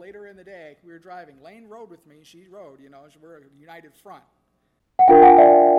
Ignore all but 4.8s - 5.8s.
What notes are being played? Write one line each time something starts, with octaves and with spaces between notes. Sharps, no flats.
F#5
D4 F4 A#4 F5 G5
F#5 G#5
D5 E5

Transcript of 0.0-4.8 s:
later in the day. We were driving. Lane rode with me. She rode, you know, we're a united front.